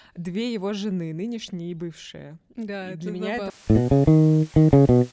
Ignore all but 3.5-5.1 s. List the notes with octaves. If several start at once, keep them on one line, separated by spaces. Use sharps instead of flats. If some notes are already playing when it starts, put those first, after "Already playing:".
A2
B2
C#3
D#3
D#3
C#3
B2